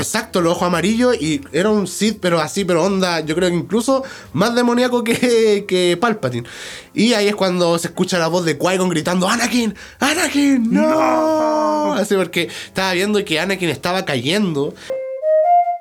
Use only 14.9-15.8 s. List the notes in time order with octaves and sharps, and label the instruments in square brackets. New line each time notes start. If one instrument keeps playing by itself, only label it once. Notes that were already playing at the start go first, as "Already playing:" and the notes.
Already playing: [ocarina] C5
D#5
F5
F5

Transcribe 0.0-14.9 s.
Exacto, los ojos amarillos y era un Sith, pero así, pero onda, yo creo que incluso más demoníaco que, que Palpatine. Y ahí es cuando se escucha la voz de Qui-Gon gritando, ¡Anakin! ¡Anakin! ¡No! Así porque estaba viendo que Anakin estaba cayendo,